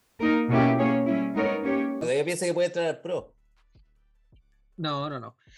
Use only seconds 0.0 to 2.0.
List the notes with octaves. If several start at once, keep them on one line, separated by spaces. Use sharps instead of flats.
A#3 D#4 A#4
B2 A#3 C#4 E4 G4
A#3 C#4 G#4 C#5
G3 C#4 E4
G#3 B3 D#4 A#4 C#5
A#3 C#4 G4 C#5